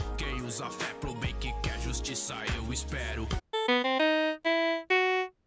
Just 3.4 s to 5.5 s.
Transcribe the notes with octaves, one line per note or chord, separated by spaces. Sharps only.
A4
B3
C4
D#4
E4
F#4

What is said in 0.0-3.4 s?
Quem usa fé pro bem que quer justiça, eu espero.